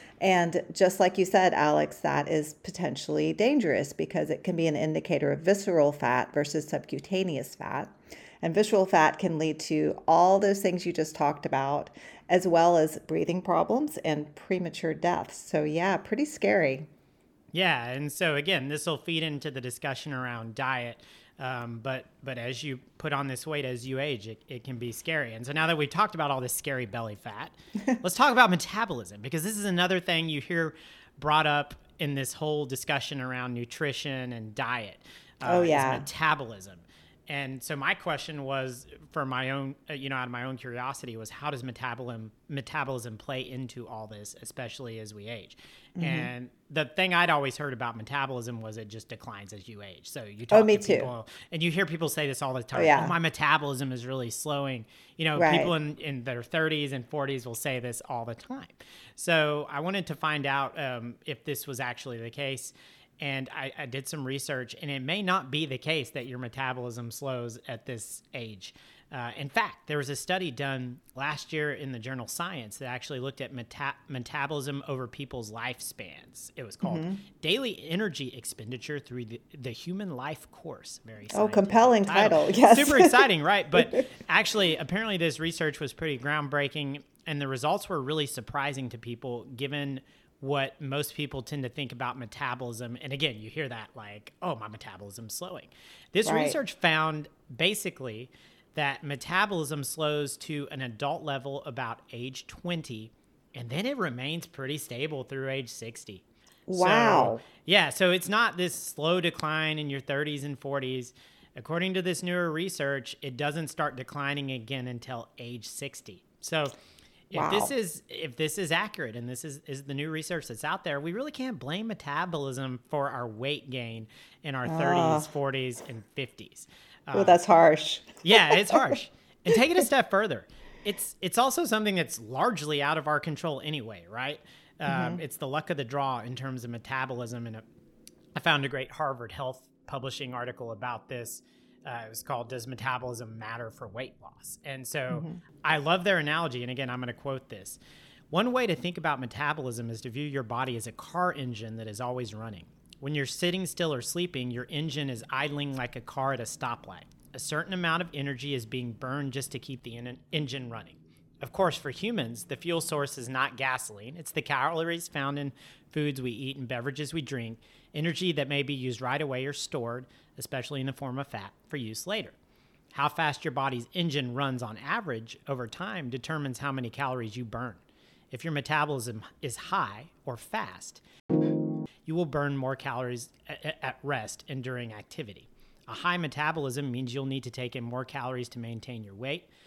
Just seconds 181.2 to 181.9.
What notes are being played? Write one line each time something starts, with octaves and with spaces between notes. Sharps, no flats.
D#3 F3 A3 C4 D#4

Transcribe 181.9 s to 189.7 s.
you will burn more calories at rest and during activity. A high metabolism means you'll need to take in more calories to maintain your weight.